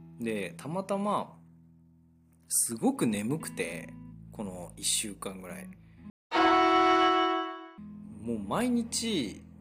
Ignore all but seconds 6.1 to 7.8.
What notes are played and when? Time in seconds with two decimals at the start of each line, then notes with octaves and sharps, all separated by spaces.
6.32 E4 F#4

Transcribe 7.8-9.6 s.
もう毎日